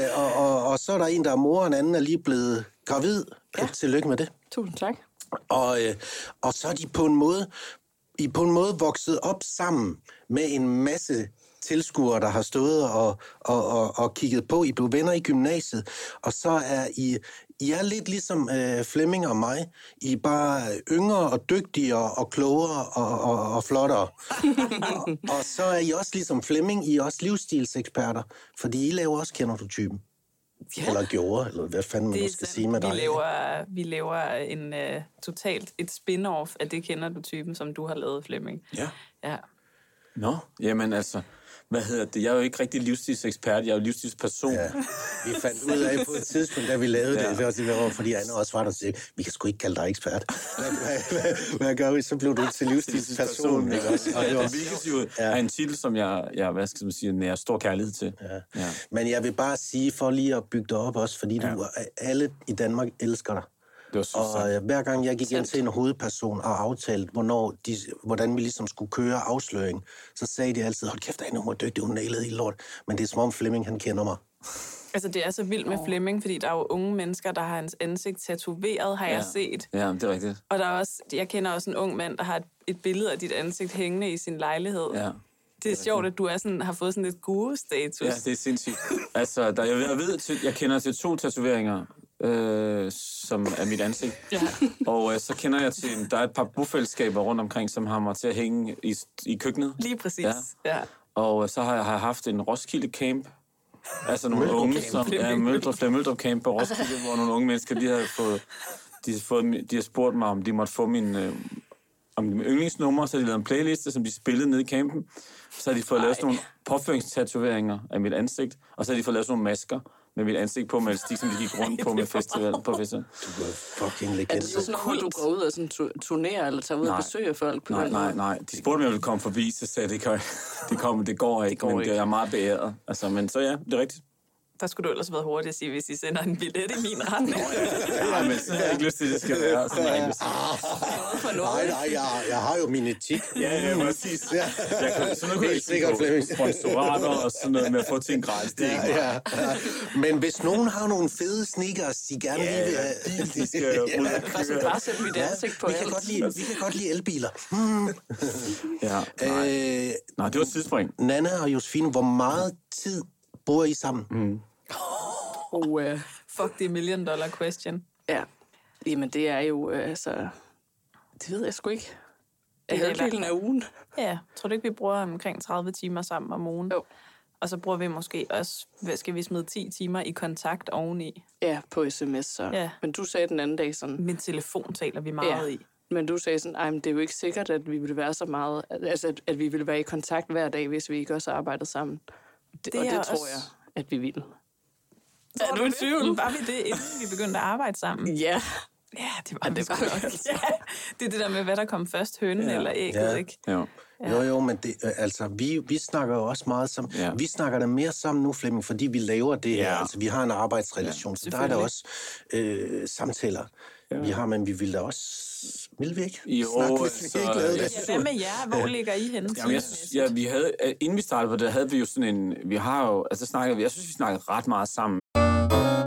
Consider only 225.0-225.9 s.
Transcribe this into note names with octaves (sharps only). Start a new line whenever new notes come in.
F2 A#2 D4
A2 C3 D#4
C#4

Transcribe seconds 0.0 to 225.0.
og, og, og så er der en, der er mor, og en anden er lige blevet gravid. Ja. Tillykke med det. Tusind tak. Og, øh, og så er de på en måde, I på en måde vokset op sammen med en masse tilskuere, der har stået og, og, og, og kigget på. I blev venner i gymnasiet, og så er I, I er lidt ligesom øh, Flemming og mig. I er bare yngre og dygtigere og klogere og, og, og flottere. og, og så er I også ligesom Flemming, I er også livsstilseksperter, fordi I laver også Kender du typen? Ja. Eller gjorde, eller hvad fanden man skal sige med vi dig. Laver, vi laver en uh, totalt et spin-off af det Kender du typen, som du har lavet, Flemming. Ja. Ja. Nå, jamen altså, hvad hedder det? Jeg er jo ikke rigtig livsstilsekspert, jeg er jo livsstilsperson. Ja. Vi fandt ud af på et tidspunkt, da vi lavede ja. det, det var, det var, fordi Anna også var der til, vi kan sgu ikke kalde dig ekspert. Hvad, hvad, hvad, hvad gør vi? Så blev du til livsstilsperson. Også? Og det, var, det jo ja. er en titel, som jeg, jeg hvad skal man sige, har stor kærlighed til. Ja. Ja. Men jeg vil bare sige, for lige at bygge dig op også, fordi ja. du, alle i Danmark elsker dig. Det var og øh, hver gang jeg gik ind til en hovedperson og aftalte, hvornår de, hvordan vi ligesom skulle køre afsløring, så sagde de altid, hold kæft, Anne, hun er dygtig, hun nailede helt lort. Men det er som om Flemming, han kender mig. Altså, det er så vildt med Flemming, fordi der er jo unge mennesker, der har hans ansigt tatoveret, har ja. jeg set. Ja, det er rigtigt. Og der er også, jeg kender også en ung mand, der har et, et billede af dit ansigt hængende i sin lejlighed. Ja. Det er sjovt, at du er sådan, har fået sådan lidt guru-status. Ja, det er sindssygt. altså, der, jeg, jeg ved, jeg kender til to tatoveringer øh, som er mit ansigt. Ja. Og øh, så kender jeg til, der er et par bofællesskaber rundt omkring, som har mig til at hænge i, i køkkenet. Lige præcis, ja. ja. Og øh, så har jeg, har jeg haft en Roskilde Camp, Altså nogle Møldrup unge, som er Møldrup, der Møldrup Camp på Roskilde, hvor nogle unge mennesker, de har fået, de har, fået, de har spurgt mig, om de måtte få min, øh, om min yndlingsnummer, så har de lavet en playliste, som de spillede nede i campen. Så har de fået Ej. lavet sådan nogle påføringstatoveringer af mit ansigt, og så har de fået lavet sådan nogle masker, med mit ansigt på med stik, som de gik rundt på med festival, på festival. Du er fucking Er legende. det så sådan noget, du går ud og sådan tu- turnerer, eller tager ud og Nej. besøger folk på Nej, den nej, nej. De spurgte, om jeg ville komme forbi, så sagde jeg, det, kan, det, kom, det går ikke, det går men ikke. Det, jeg er meget beæret. Altså, men så ja, det er rigtigt. Der skulle du ellers have været hurtig at sige, hvis I sender en billet i min retning. Nej, men så har jeg ikke lyst til, at det skal være. Så har jeg ikke lyst til. For noget. Nej, nej, jeg, jeg har jo min etik. Ja, ja, præcis. Ja. Jeg kan, sådan noget kunne jeg ikke på. Sponsorater og sådan noget med at få ting gratis. Det er ikke Ja, ja. Men hvis nogen har nogle fede sneakers, de gerne lige vil have... bil, de skal ud og Altså, bare sætte mit ansigt på vi, kan alt. godt lide, vi kan godt lide elbiler. Ja, nej. Øh, nej, det var et tidsspring. Nana og Josefine, hvor meget tid bor I sammen? Mm. Og, uh, Fuck the million dollar question. ja, jamen det er jo, uh, altså, det ved jeg sgu ikke. Det er Halvdelen af ugen. Ja, tror du ikke, vi bruger omkring 30 timer sammen om ugen? Jo. Og så bruger vi måske også, hvad skal vi smide 10 timer i kontakt oveni? Ja, på sms så. Ja. Men du sagde den anden dag sådan, Min telefon taler vi meget i. Men du sagde sådan, at det er jo ikke sikkert, at vi ville være så meget, altså at, at vi ville være i kontakt hver dag, hvis vi ikke også arbejdede sammen. Det, Det og det også- tror jeg, at vi ville. Er du i tvivl? Var vi det, inden vi begyndte at arbejde sammen? Ja. Ja, det var, det det var var nok. nok. Ja, det er det der med, hvad der kom først, hønen ja. eller ægget, Ja. ikke? Jo. Jo, jo, men det, øh, altså, vi, vi snakker jo også meget sammen. Ja. Ja. Vi snakker da mere sammen nu, Flemming, fordi vi laver det her. Ja. Altså, vi har en arbejdsrelation, ja, så der er der også øh, samtaler, ja. vi har, men vi vil da også... Vil vi ikke? Jo, Snakke, hvis altså, vi ikke lavede det. Ja, hvad med jer? Hvor ligger I henne? Jamen, jeg synes, ja, vi havde, øh, inden vi startede på det, havde vi jo sådan en, vi har jo, altså snakkede, vi- jeg synes, vi snakkede ret meget sammen,